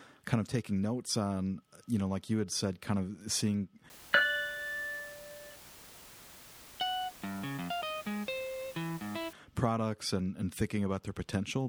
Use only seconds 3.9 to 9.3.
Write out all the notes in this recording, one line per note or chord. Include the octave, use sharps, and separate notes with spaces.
D5 F#6
F#5
G2
C#3
F2
F5
D#5
G#3
C5
E3
G#2
E4